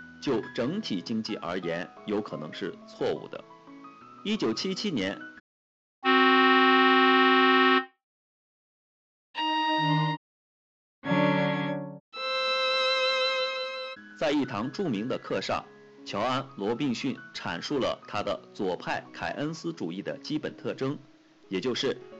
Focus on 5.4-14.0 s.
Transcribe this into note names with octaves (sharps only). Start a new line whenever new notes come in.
C4 F#4
D#4 A#5
D#3 D4 C6
D3 F#3 C#4 D4 G#6
C5 E6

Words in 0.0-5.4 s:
就整体经济而言有可能是错误的。一九七七年，